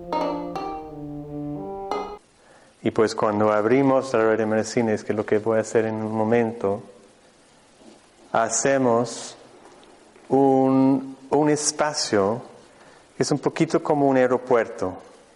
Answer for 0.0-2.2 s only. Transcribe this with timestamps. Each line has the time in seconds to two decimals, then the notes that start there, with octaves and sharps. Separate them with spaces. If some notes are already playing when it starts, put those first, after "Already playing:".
Already playing: F3
0.13 D#4
0.21 D4
0.55 D#3 G4
0.89 D3
1.24 D3
1.57 G3
1.91 G#4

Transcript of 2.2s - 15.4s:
Y pues cuando abrimos la red de medicina, es que lo que voy a hacer en un momento, hacemos un, un espacio, es un poquito como un aeropuerto,